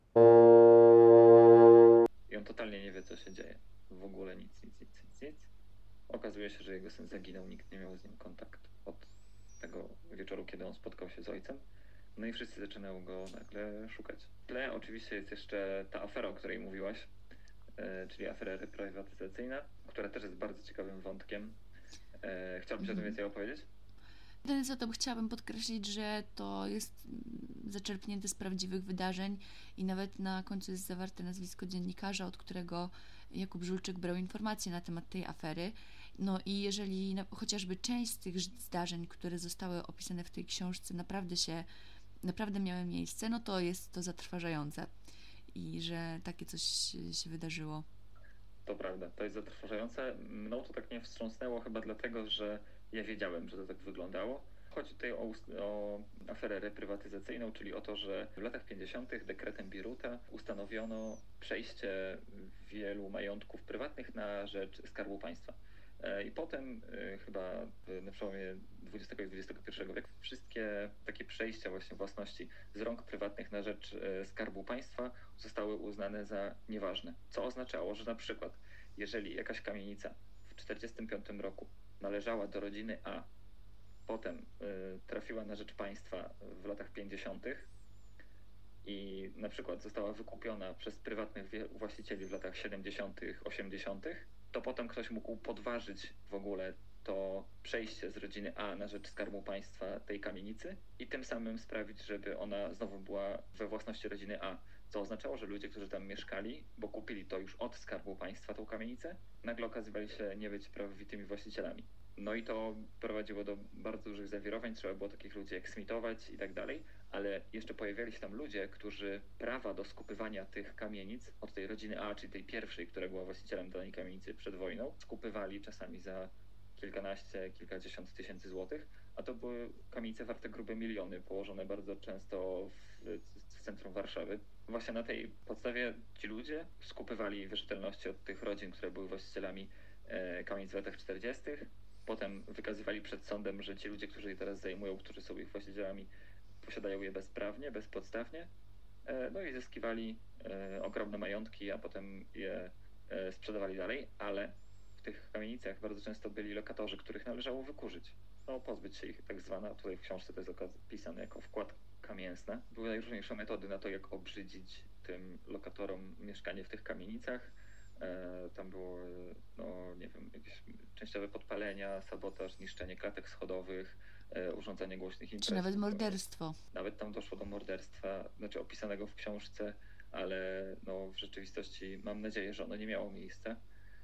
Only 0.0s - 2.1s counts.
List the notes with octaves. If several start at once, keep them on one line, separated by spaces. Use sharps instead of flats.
A#2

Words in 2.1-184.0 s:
I on totalnie nie wie, co się dzieje. W ogóle nic, nic, nic, nic, nic. Okazuje się, że jego syn zaginął, nikt nie miał z nim kontakt od tego wieczoru, kiedy on spotkał się z ojcem. No i wszyscy zaczynają go nagle szukać. W tle oczywiście jest jeszcze ta afera, o której mówiłaś, e, czyli afera reprywatyzacyjna, która też jest bardzo ciekawym wątkiem. E, chciałbyś o tym mhm. więcej opowiedzieć? Jedyne co to chciałabym podkreślić, że to jest mm, zaczerpnięte z prawdziwych wydarzeń i nawet na końcu jest zawarte nazwisko dziennikarza, od którego Jakub Żulczyk brał informacje na temat tej afery. No i jeżeli chociażby część z tych zdarzeń, które zostały opisane w tej książce, naprawdę się, naprawdę miały miejsce, no to jest to zatrważające i że takie coś się wydarzyło. To prawda, to jest zatrważające. No to tak nie wstrząsnęło chyba dlatego, że ja wiedziałem, że to tak wyglądało. Chodzi tutaj o, o, aferę reprywatyzacyjną, czyli o to, że w latach 50. dekretem Biruta ustanowiono przejście wielu majątków prywatnych na rzecz Skarbu Państwa. E, I potem e, chyba na przełomie XX i XXI wieku wszystkie takie przejścia właśnie własności z rąk prywatnych na rzecz e, Skarbu Państwa zostały uznane za nieważne. Co oznaczało, że na przykład jeżeli jakaś kamienica w 1945 roku należała do rodziny A, potem y, trafiła na rzecz państwa w latach 50. i na przykład została wykupiona przez prywatnych właścicieli w latach 70., 80., to potem ktoś mógł podważyć w ogóle to przejście z rodziny A na rzecz Skarbu Państwa tej kamienicy i tym samym sprawić, żeby ona znowu była we własności rodziny A. Co oznaczało, że ludzie, którzy tam mieszkali, bo kupili to już od Skarbu Państwa, tą kamienicę, nagle okazywali się nie być prawowitymi właścicielami. No i to prowadziło do bardzo dużych zawirowań, trzeba było takich ludzi eksmitować i tak dalej, ale jeszcze pojawiali się tam ludzie, którzy prawa do skupywania tych kamienic od tej rodziny A, czyli tej pierwszej, która była właścicielem danej kamienicy przed wojną, skupywali czasami za kilkanaście, kilkadziesiąt tysięcy złotych, a to były kamienice warte grube miliony, położone bardzo często w, centrum Warszawy. Właśnie na tej podstawie ci ludzie skupywali wierzytelności od tych rodzin, które były właścicielami e, kamienic w latach 40. Potem wykazywali przed sądem, że ci ludzie, którzy je teraz zajmują, którzy są ich właścicielami, posiadają je bezprawnie, bezpodstawnie. E, no i zyskiwali e, ogromne majątki, a potem je sprzedawali dalej, ale w tych kamienicach bardzo często byli lokatorzy, których należało wykurzyć. No, pozbyć się ich, tak zwana, tutaj w książce to jest opisane jako wkład kamięsne. Były najróżniejsze metody na to, jak obrzydzić tym lokatorom mieszkanie w tych kamienicach. E, tam było, no nie wiem, jakieś częściowe podpalenia, sabotaż, niszczenie klatek schodowych, e, urządzanie głośnych imprez. Czy nawet morderstwo. Nawet tam doszło do morderstwa, znaczy opisanego w książce, ale no, w rzeczywistości mam nadzieję, że ono nie miało miejsca